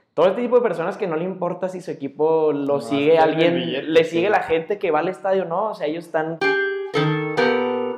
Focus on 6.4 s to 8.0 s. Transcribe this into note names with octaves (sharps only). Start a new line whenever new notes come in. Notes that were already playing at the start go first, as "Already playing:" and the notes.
G4 G#4
D#3 A4 A#4
A#2 B3 G4 A4 A#4